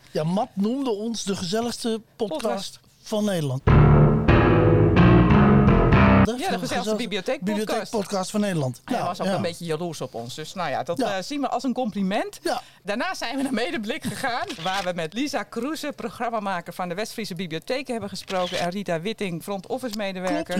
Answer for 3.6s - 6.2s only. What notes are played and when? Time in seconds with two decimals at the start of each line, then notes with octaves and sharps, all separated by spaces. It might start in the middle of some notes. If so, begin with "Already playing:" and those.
3.67 D#1 D2
4.28 G#1 E2 A#2 E3
4.96 A#1 D#3 F3
5.30 F#1 C#2
5.67 E1
5.92 C2 G2 B2